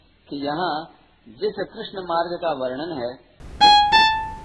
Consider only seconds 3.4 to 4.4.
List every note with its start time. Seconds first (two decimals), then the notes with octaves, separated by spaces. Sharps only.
3.61 G#5
3.92 A5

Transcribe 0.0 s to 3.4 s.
कि यहाँ जिस कृष्ण मार्ग का वर्णन है,